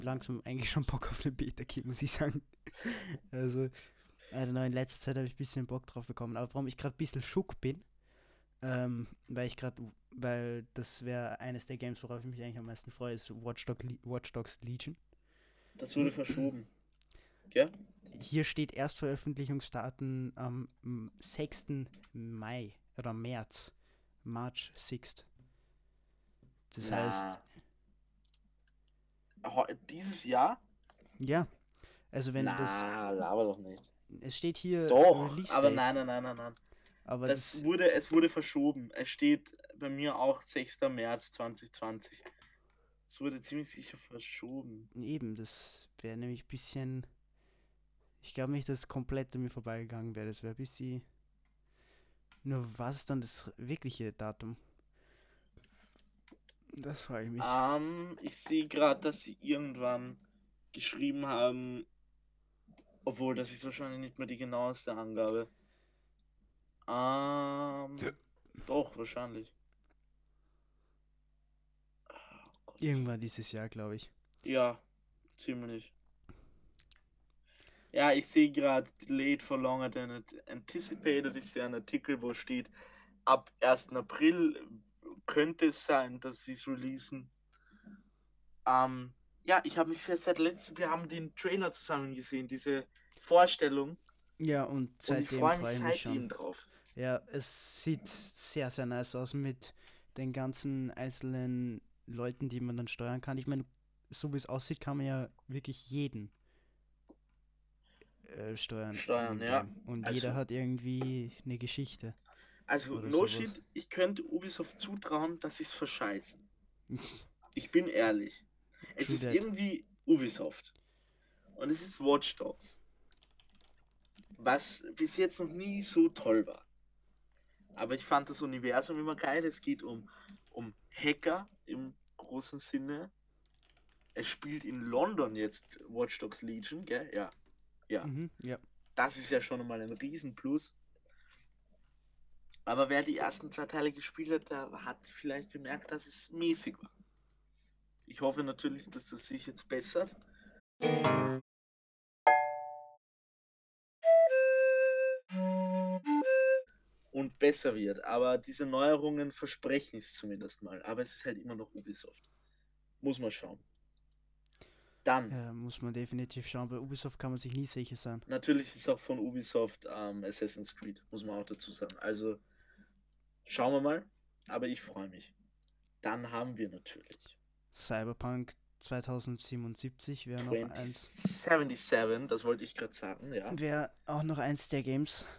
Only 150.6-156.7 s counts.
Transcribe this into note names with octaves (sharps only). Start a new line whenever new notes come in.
D3 D#3 A#3 B3
G#2 C3
D5 F#5 A5
E5
C5
F#3
D4
C5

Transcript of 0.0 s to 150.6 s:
langsam eigentlich schon Bock auf eine Beta Key, muss ich sagen. Also, I don't know, in letzter Zeit habe ich ein bisschen Bock drauf bekommen. Aber warum ich gerade ein bisschen schuck bin, ähm, weil ich gerade, weil das wäre eines der Games, worauf ich mich eigentlich am meisten freue, ist Watch, Dog, Watch Dogs Legion. Das wurde verschoben. Gell? Hier steht Erstveröffentlichungsdaten am mm, 6. Mai oder März. March 6. Das heißt, Na. Heu- Dieses Jahr? ja. Also wenn du das. Na, laber doch nicht. Es steht hier. Doch, aber nein, nein, nein, nein, nein. Aber Das das, wurde, es wurde verschoben. Es steht bei mir auch 6. März 2020. Es wurde ziemlich sicher verschoben. Eben, das wäre nämlich ein bisschen. Ich glaube nicht, dass es komplett an mir vorbeigegangen wäre. Das wäre ein bisschen. Nur was ist dann das wirkliche Datum? Das frage ich mich. Ähm, ich sehe gerade, dass sie irgendwann geschrieben haben, obwohl das ist wahrscheinlich nicht mehr die genaueste Angabe. Ähm, doch, wahrscheinlich. Oh Gott. Irgendwann dieses Jahr, glaube ich. Ja, ziemlich. Ja, ich sehe gerade, delayed for longer than it anticipated ist ja ein Artikel, wo steht, ab 1. April könnte es sein, dass sie es releasen. Ähm, ja, ich habe mich jetzt seit letztem, wir haben den Trailer zusammen gesehen, diese Vorstellung, Ja, und und ich seitdem freue mich ich mich seitdem schon. drauf. Ja, es sieht sehr, sehr nice aus mit den ganzen einzelnen Leuten, die man dann steuern kann. Ich meine, so wie es aussieht, kann man ja wirklich jeden äh, steuern. Steuern, ja. Und Also- jeder hat irgendwie eine Geschichte. Also, no sowas. shit, ich könnte Ubisoft zutrauen, dass sie es verscheißen. Ich bin ehrlich. Es True ist that. irgendwie Ubisoft. Und es ist Watch Dogs. Was bis jetzt noch nie so toll war. Aber ich fand das Universum immer geil. Es geht um, um Hacker im großen Sinne. Es spielt in London jetzt Watch Dogs Legion, gell? Ja. Ja. Mhm, ja. Das ist ja schon mal ein Riesenplus. Aber wer die ersten zwei Teile gespielt hat, der hat vielleicht bemerkt, dass es mäßig war. Ich hoffe natürlich, dass es sich jetzt bessert